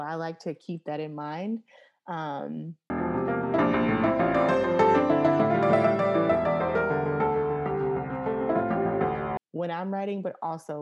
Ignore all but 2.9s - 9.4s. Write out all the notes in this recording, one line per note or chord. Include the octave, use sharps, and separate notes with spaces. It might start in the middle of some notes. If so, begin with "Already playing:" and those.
Already playing: E1 D4
F3
C3
A#3
C3
E4
A#1 D4
A#1
A2
C4 E4
A1 F4
C4 D5
G2 C5
F3 C5
G2 A4
C4 D4
D3 E4
D3 E4
A2 E4
F4
G3
D5
A2 E5
G3 E5
G3 D5
E3 D5
E1 E5
E2 D5
E2 C5
G3 A#4
D3
D3
D2 A4
A3
D3
C2 G4
C3
C2
C4
A3
C4
E4
A2 F4
A1 G4
A1
D2